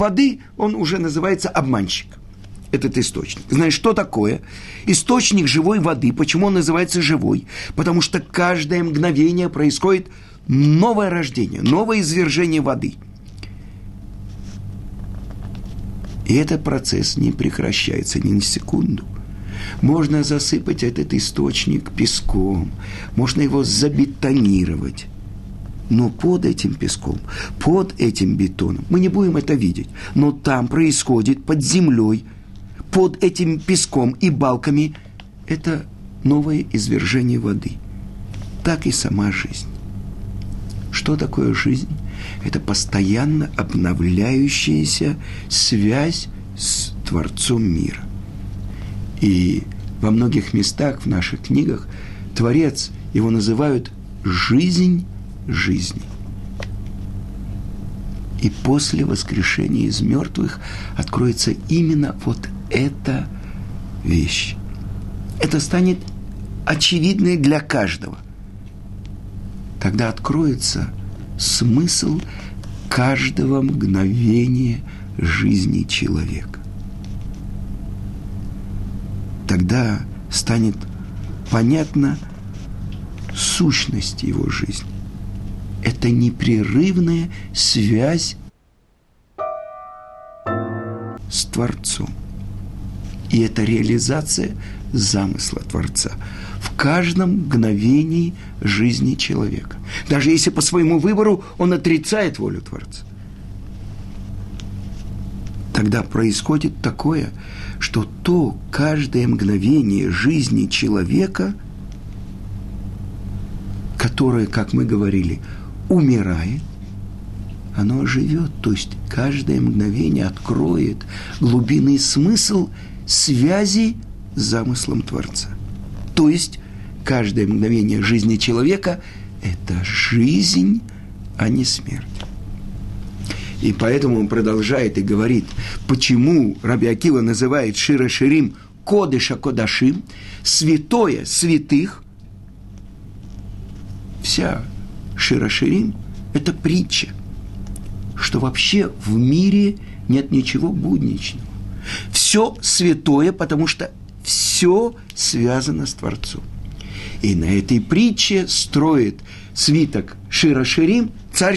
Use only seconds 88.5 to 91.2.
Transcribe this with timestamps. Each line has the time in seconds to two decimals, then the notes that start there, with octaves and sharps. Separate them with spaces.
89.38 D#5 E5 F#5 D6
90.46 G#1 A2 F4 E5 E6 A6